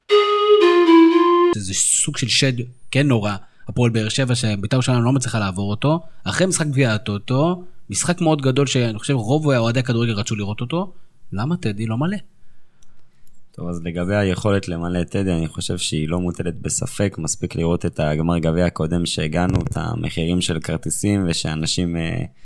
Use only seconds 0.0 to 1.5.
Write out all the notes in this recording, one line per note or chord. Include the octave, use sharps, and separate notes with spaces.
G#4
F4
E4
F4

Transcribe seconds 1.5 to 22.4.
סוג של שד כן נורא הפועל באר שבע, שבית"ר ירושלים לא מצליחה לעבור אותו, אחרי משחק גביע הטוטו, משחק מאוד גדול שאני חושב רוב אוהדי הכדורגל רצו לראות אותו, למה טדי לא מלא? טוב, אז לגבי היכולת למלא את טדי, אני חושב שהיא לא מוטלת בספק. מספיק לראות את הגמר גביע הקודם שהגענו, את המחירים של כרטיסים, ושאנשים אה,